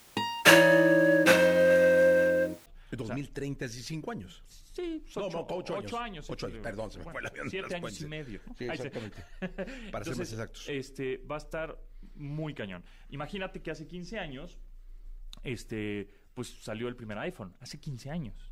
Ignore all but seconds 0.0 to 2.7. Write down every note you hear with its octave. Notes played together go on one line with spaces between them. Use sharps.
A#5
E3 D#4 C#5 D5
F2 D#4 C5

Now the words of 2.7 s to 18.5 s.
O sea, 2030 es cinco años. Sí, pues, No, ocho, no, ocho años. ocho años. Ocho años, perdón, se me fue el avión Siete años cuentas. y medio. Sí, exactamente. Para ser más exactos. Este, va a estar muy cañón. Imagínate que hace 15 años, este, pues salió el primer iPhone. Hace 15 años.